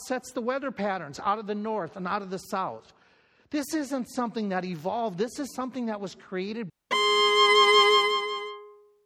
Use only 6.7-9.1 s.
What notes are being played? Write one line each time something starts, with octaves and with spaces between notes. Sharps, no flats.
G#4 C6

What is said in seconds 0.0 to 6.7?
sets the weather patterns out of the north and out of the south. This isn't something that evolved, this is something that was created